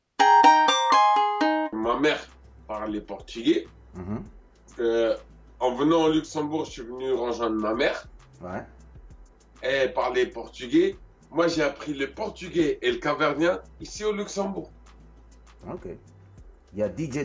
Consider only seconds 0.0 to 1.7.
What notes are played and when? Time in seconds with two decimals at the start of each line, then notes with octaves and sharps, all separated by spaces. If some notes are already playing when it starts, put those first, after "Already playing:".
0.19 G#4 G5 A#5
0.43 D#4 G5 A#5
0.68 C5 A#5 D6
0.92 D#5 G#5 C6
1.16 G#4
1.41 D#4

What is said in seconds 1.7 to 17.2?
ma mère parlait portugais. Mhm. Parce que, en venant au Luxembourg, je suis venu rejoindre ma mère. Ouais. Elle parlait portugais. Moi, j'ai appris le portugais et le cavernien ici au Luxembourg. Ok. Il y a DJ